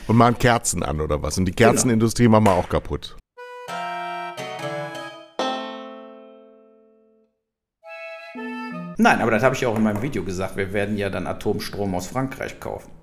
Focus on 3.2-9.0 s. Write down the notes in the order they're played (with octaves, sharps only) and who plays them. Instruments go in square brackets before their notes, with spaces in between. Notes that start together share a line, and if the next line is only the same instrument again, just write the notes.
[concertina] B4
[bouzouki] F3 F5 [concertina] E5 G5 A#5
[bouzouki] F#3 A3 D#5
[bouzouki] D3 E3 [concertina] E4 G#5
[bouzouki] D#5
[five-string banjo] A3 C4
[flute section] E5 G#5 [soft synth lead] C#7
[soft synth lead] B3 [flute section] A4
[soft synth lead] F3 [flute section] D#5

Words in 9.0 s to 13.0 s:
Nein, aber das habe ich auch in meinem Video gesagt. Wir werden ja dann Atomstrom aus Frankreich kaufen.